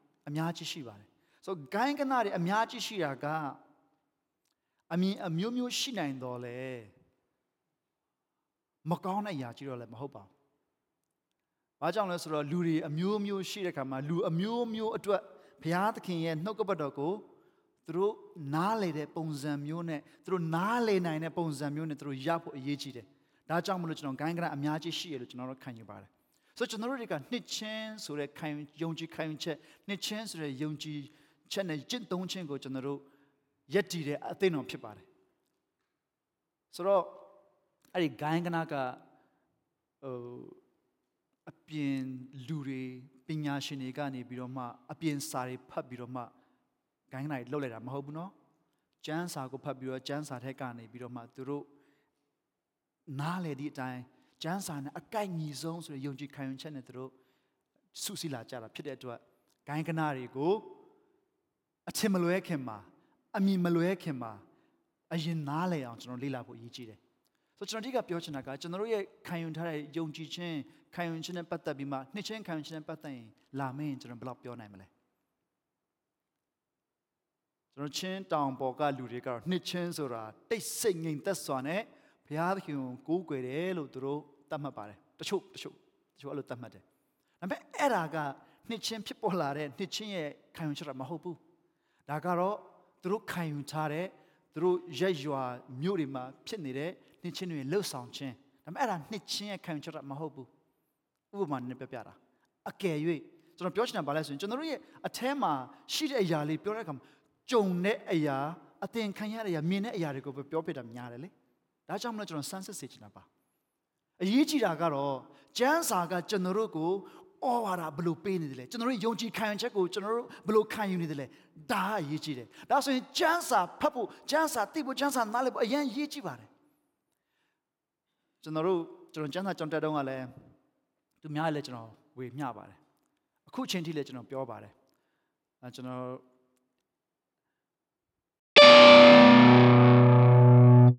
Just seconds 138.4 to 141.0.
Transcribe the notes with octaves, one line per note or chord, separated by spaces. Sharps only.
B2 D5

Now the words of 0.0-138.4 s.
အများကြီးရှိပါတယ်ဆိုဂိုင်းကနာတွေအများကြီးရှိတာကအမြင်အမျိုးမျိုးရှိနိုင်တော်လဲမကောင်းတဲ့အရာကြီးတော့လည်းမဟုတ်ပါဘူးဘာကြောင့်လဲဆိုတော့လူတွေအမျိုးမျိုးရှိတဲ့ခါမှာလူအမျိုးမျိုးအတွက်ဘုရားသခင်ရဲ့နှုတ်ကပတ်တော်ကိုသူတို့နားလေတဲ့ပုံစံမျိုးနဲ့သူတို့နားလေနိုင်တဲ့ပုံစံမျိုးနဲ့သူတို့ရဖို့အရေးကြီးတယ်။ဒါကြောင့်မလို့ကျွန်တော်ဂိုင်းကရအများကြီးရှိရလို့ကျွန်တော်တို့ခံယူပါတယ်။ဆိုတော့ကျွန်တော်တို့တွေကနှစ်ချင်းဆိုတဲ့ခံယုံကြည်ခံယူချက်နှစ်ချင်းဆိုတဲ့ယုံကြည်ချက်နဲ့ကျင့်သုံးခြင်းကိုကျွန်တော်တို့ယက်တည်တဲ့အသိတော်ဖြစ်ပါတယ်။ဆိုတော့အဲ့ဒီဂိုင်းကနာကဟိုအပြင်လူတွေပညာရှင်တွေကနေပြီးတော့မှအပြင်စာတွေဖတ်ပြီးတော့မှဂိုင်းနိုင်လှုပ်လိုက်တာမဟုတ်ဘူးနော်ကျမ်းစာကိုဖတ်ပြီးတော့ကျမ်းစာထက်ကနေပြီးတော့မှသူတို့နားလေဒီအတိုင်းကျမ်းစာနဲ့အကိုက်ညီဆုံးဆိုတဲ့ယုံကြည်ခံယူချက်နဲ့သူတို့ဆုစီလာကြတာဖြစ်တဲ့အတွက်ဂိုင်းကနာတွေကိုအချင်မလွဲခင်မှာအမြင်မလွဲခင်မှာအရင်နားလေအောင်ကျွန်တော်လေ့လာဖို့အရေးကြီးတယ်ဆိုကျွန်တော်ဒီကပြောချင်တာကကျွန်တော်တို့ရဲ့ခံယူထားတဲ့ယုံကြည်ခြင်းခံယူခြင်းနဲ့ပတ်သက်ပြီးမှနှစ်ချင်းခံယူခြင်းနဲ့ပတ်သက်ရင်လာမင်းကျွန်တော်ဘယ်လောက်ပြောနိုင်မလဲကျွန်တော်ချင်းတောင်ပေါ်ကလူတွေကတော့နှစ်ချင်းဆိုတာတိတ်ဆိတ်ငြိမ်သက်စွာနဲ့ဘုရားသခင်ကိုကိုးကွယ်တယ်လို့သူတို့သတ်မှတ်ပါတယ်တချို့တချို့တချို့အဲ့လိုသတ်မှတ်တယ်ဒါပေမဲ့အဲ့ဒါကနှစ်ချင်းဖြစ်ပေါ်လာတဲ့နှစ်ချင်းရဲ့ခံယူချက်တာမဟုတ်ဘူးဒါကတော့သူတို့ခံယူထားတဲ့သူတို့ရက်ရွာမြို့တွေမှာဖြစ်နေတဲ့နှစ်ချင်းတွေလှုပ်ဆောင်ခြင်းဒါပေမဲ့အဲ့ဒါနှစ်ချင်းရဲ့ခံယူချက်တာမဟုတ်ဘူးဥပမာနဲ့ပြပြတာအကယ်၍ကျွန်တော်ပြောချင်တာဘာလဲဆိုရင်ကျွန်တော်တို့ရဲ့အแทးမှာရှိတဲ့အရာလေးပြောတဲ့အခါမှာကြုံတဲ့အရာအသင်ခံရတဲ့အရာမြင်တဲ့အရာတွေကိုပဲပြောပြတာများတယ်လေဒါကြောင့်မလို့ကျွန်တော်စမ်းစစ်စေချင်တာပါအရေးကြီးတာကတော့ကျမ်းစာကကျွန်တော်တို့ကိုဩဝါဒဘယ်လိုပေးနေတယ်လဲကျွန်တော်တို့ယုံကြည်ခံယူချက်ကိုကျွန်တော်တို့ဘယ်လိုခံယူနေတယ်လဲဒါအရေးကြီးတယ်ဒါဆိုရင်ကျမ်းစာဖတ်ဖို့ကျမ်းစာသိဖို့ကျမ်းစာနားလည်ဖို့အရင်ရေးကြည့်ပါတယ်ကျွန်တော်တို့ကျွန်တော်ကျမ်းစာကြောင်းတက်တော့ကလည်းသူများလည်းကျွန်တော်ဝေမျှပါတယ်အခုချိန်ထိလည်းကျွန်တော်ပြောပါတယ်အဲကျွန်တော်